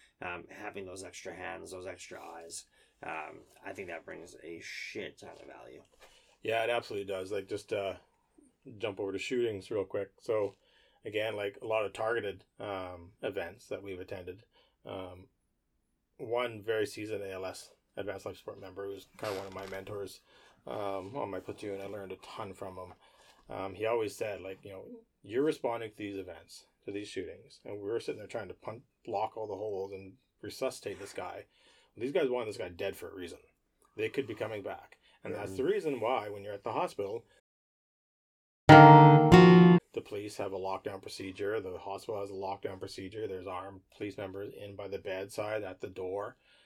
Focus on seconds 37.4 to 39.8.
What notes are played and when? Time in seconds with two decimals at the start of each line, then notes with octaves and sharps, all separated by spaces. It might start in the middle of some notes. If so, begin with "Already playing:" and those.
38.69 D3 D#3 A#3
39.32 F3 F#4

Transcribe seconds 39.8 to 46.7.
the police have a lockdown procedure. The hospital has a lockdown procedure. There's armed police members in by the bedside at the door,